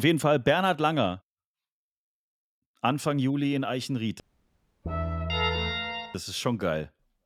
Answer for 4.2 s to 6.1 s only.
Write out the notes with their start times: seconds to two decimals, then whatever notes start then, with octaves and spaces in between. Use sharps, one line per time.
4.85 E2 D4 E5
5.30 A4 B4 F5 A#5
5.59 A3